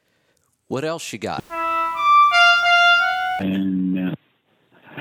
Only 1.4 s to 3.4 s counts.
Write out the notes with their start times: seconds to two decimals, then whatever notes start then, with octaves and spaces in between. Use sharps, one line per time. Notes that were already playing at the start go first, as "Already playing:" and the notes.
1.52 E4
1.96 D6
2.32 F5
2.63 F5
3.00 F#5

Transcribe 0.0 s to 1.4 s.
What else you got?